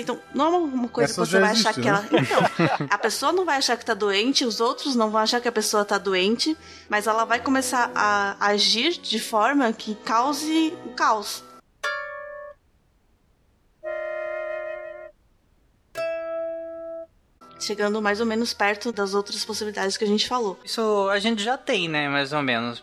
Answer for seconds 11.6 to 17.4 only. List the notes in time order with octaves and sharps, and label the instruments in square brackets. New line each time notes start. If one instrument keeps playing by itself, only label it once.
[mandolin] C#5 D5 C#6 F6
[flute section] F4 D5 D#5
[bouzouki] E4 E5